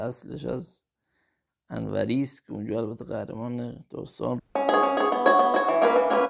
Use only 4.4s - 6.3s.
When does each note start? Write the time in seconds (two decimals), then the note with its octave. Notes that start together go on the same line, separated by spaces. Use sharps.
4.55 C#4
4.69 G#4 C#5
4.83 C#4
4.97 G#4 C#5
5.12 B3
5.26 F#4 C#5
5.39 B3
5.54 F#4 C#5
5.68 E3
5.82 A#3 C#4 F#4 B4
5.96 E3
6.10 A#3 C#4 F#4 B4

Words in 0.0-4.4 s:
اصلش از انوری است که اونجا البته قهرمان داستان